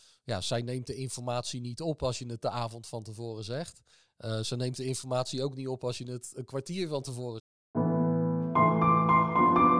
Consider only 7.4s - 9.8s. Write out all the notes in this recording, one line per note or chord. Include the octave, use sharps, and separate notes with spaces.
A2 E3 B3
A2 E3 A3 C6
D6
C6
G2 F3 B3 C6
D6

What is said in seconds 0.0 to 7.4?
Ja, zij neemt de informatie niet op als je het de avond van tevoren zegt. Uh, ze neemt de informatie ook niet op als je het een kwartier van tevoren